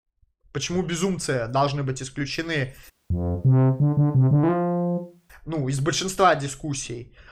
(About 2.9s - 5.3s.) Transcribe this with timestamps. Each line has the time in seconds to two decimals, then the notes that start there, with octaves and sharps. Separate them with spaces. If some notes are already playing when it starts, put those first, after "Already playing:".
3.10 F2
3.45 C3
3.80 D3
3.97 D3
4.15 C3
4.31 D3
4.43 E3
4.48 F3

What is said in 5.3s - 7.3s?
ну, из большинства дискуссий.